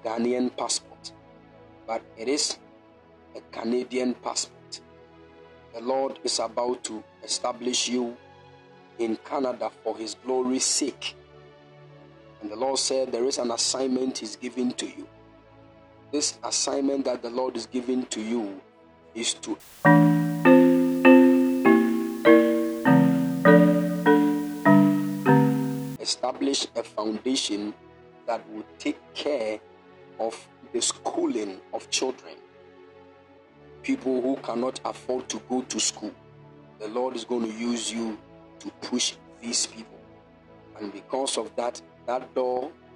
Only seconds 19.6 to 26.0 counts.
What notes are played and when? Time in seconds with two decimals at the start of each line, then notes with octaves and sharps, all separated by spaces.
19.85 E3 A3 D4
20.45 C4 F4 C5
21.05 C4 F4 C5
21.65 A#3 E4 G4
22.25 A#3 E4 A#4 D5
22.85 D3 F3 A3 C4
23.46 F3 A3 D4 A4 D5
24.06 A3 D4 A4
24.65 D3 G3 D4
25.26 D3 A3 C4 G4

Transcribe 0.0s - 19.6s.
Ghanaian passport, but it is a Canadian passport. The Lord is about to establish you in Canada for His glory's sake. And the Lord said, There is an assignment He's giving to you. This assignment that the Lord is giving to you is to